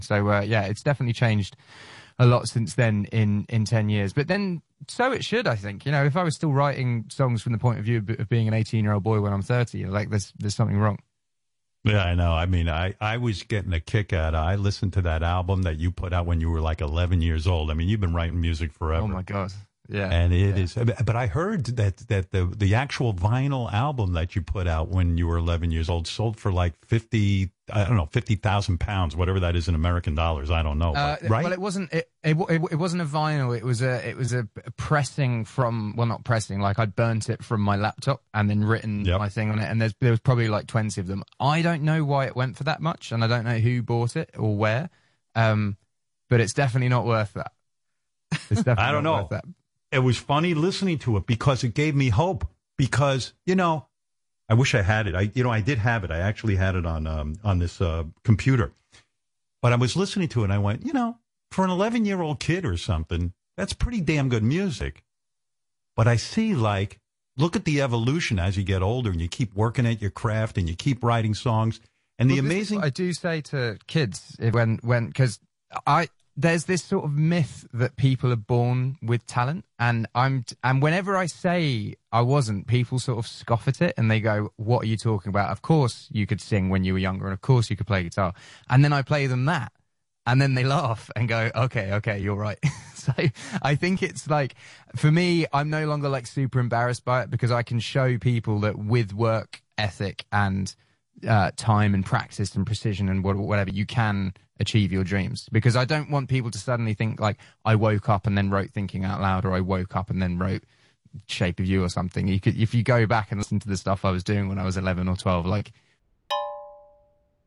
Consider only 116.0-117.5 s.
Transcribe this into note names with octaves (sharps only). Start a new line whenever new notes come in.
D5 G#5 B5 C6